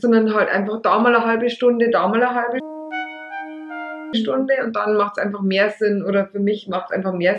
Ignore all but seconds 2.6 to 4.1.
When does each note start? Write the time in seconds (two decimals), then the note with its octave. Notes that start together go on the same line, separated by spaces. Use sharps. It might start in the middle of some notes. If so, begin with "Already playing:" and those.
Already playing: D#4
2.91 D#4 F#5
3.31 G5
3.70 F5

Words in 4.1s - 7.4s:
Stunde und dann macht es einfach mehr Sinn oder für mich macht es einfach mehr